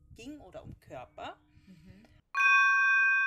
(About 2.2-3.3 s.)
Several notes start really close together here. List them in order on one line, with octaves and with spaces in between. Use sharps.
C#6 G6 D#7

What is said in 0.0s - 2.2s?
ging oder um Körper. Mhm.